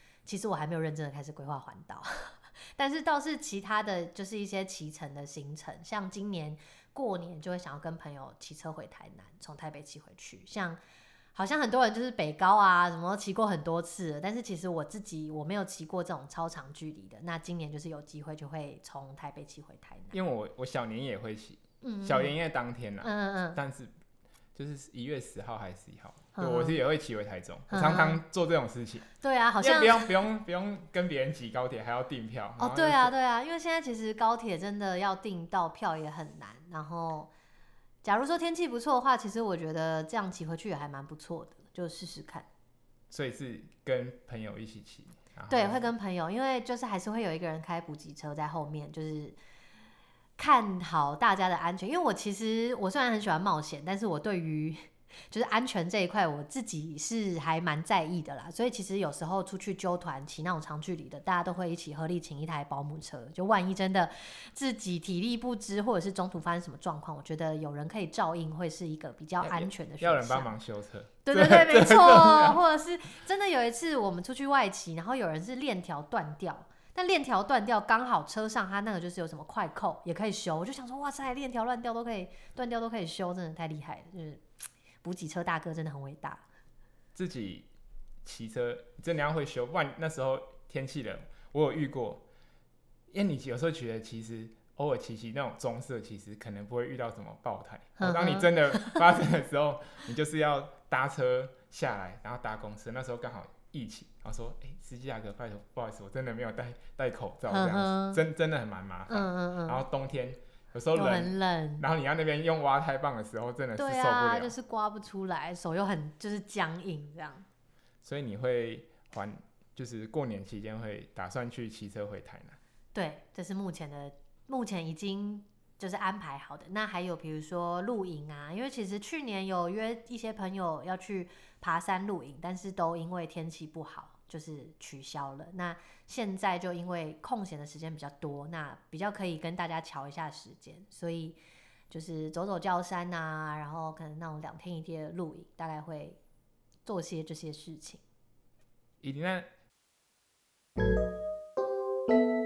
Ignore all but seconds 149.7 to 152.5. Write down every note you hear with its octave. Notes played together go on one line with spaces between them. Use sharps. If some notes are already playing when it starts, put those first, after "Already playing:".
A1 A2 F#3 A4 B4 G#6
D#5
G4 C5
B3 A4 E5 B6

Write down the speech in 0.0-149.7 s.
其实我还没有认真的开始规划环岛，但是倒是其他的就是一些骑乘的行程，像今年过年就会想要跟朋友骑车回台南，从台北骑回去，像好像很多人就是北高啊什么骑过很多次，但是其实我自己我没有骑过这种超长距离的，那今年就是有机会就会从台北骑回台南，因为我我小年也会骑，嗯，小年夜当天啊，嗯嗯嗯，但是。就是一月十号还是十一号？对，我是也会骑回台中，我常常做这种事情。对啊，好像不用不用不用跟别人挤高铁，还要订票。哦，对啊，对啊，因为现在其实高铁真的要订到票也很难。然后，假如说天气不错的话，其实我觉得这样骑回去也还蛮不错的，就试试看。所以是跟朋友一起骑？对，会跟朋友，因为就是还是会有一个人开补给车在后面，就是。看好大家的安全，因为我其实我虽然很喜欢冒险，但是我对于就是安全这一块，我自己是还蛮在意的啦。所以其实有时候出去揪团骑那种长距离的，大家都会一起合力请一台保姆车，就万一真的自己体力不支，或者是中途发生什么状况，我觉得有人可以照应，会是一个比较安全的选项。要人帮忙修车，对对 对，没错。或者是真的有一次我们出去外骑，然后有人是链条断掉。但链条断掉，刚好车上它那个就是有什么快扣也可以修，我就想说哇塞，链条乱掉都可以断掉都可以修，真的太厉害了！就是补给车大哥真的很伟大。自己骑车真的要会修，不然那时候天气冷，我有遇过。因为你有时候觉得其实偶尔骑骑那种棕色，其实可能不会遇到什么爆胎。当你真的发生的时候，你就是要搭车下来，然后搭公车，那时候刚好。疫情，然后说：“哎、欸，司机大哥，拜托，不好意思，我真的没有戴戴口罩，这样子，嗯、真真的很蛮麻烦。嗯嗯嗯。然后冬天有时候冷，很冷，然后你要那边用挖胎棒的时候，真的是受不了，啊，就是刮不出来，手又很就是僵硬这样。所以你会还，就是过年期间会打算去骑车回台南？对，这是目前的，目前已经就是安排好的。那还有比如说露营啊，因为其实去年有约一些朋友要去爬山露营，但是都因为天气不好，就是取消了。那现在就因为空闲的时间比较多，那比较可以跟大家瞧一下时间，所以就是走走郊山啊，然后可能那种两天一夜的露营，大概会做些这些事情。以那